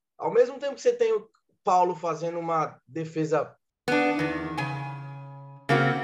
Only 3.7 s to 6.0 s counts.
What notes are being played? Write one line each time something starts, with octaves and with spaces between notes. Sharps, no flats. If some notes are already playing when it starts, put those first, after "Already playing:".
B3 D4
E2 D#3
C#3 G#5
C#3 A#3 C4 F#4